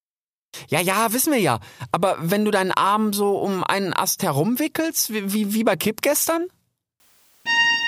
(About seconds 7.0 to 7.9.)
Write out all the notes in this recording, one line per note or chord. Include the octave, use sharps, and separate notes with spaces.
A#5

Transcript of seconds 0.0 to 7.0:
Ja, ja, wissen wir ja. Aber wenn du deinen Arm so um einen Ast herumwickelst, wie, wie, bei Kipp gestern?